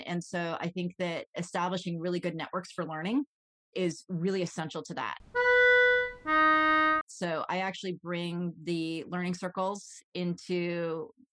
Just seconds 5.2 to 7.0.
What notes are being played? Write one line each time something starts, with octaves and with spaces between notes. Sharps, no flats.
B4
D#4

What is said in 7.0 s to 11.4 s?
So I actually bring the learning circles into